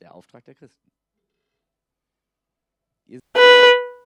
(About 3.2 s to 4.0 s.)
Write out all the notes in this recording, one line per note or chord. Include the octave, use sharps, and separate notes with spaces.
B4